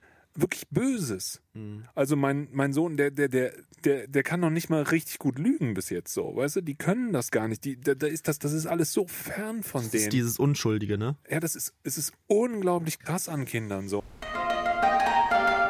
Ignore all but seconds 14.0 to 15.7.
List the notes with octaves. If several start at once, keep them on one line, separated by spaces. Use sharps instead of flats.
D#5
F4 C5 D#5 F5
D#5
F5
D#5 G5
G#5
G5 A#5
G4 D5 F5
F5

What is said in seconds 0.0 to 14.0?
wirklich Böses. Also mein, mein Sohn, der, der, der, der, der kann noch nicht mal richtig gut lügen bis jetzt so. Weißt du, die können das gar nicht. Die, da, da ist das, das ist alles so fern von Das denen. ist dieses Unschuldige, ne? ja, das ist, es ist unglaublich krass an Kindern so.